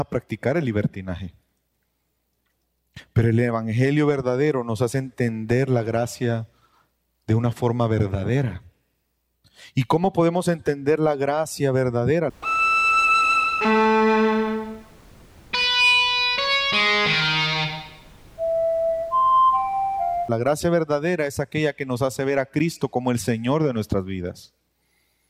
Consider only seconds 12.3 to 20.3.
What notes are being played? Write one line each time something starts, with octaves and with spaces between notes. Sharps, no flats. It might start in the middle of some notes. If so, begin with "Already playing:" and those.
E6
A3
B4
C#5
G#3
D#3
E5
C6
G5
F5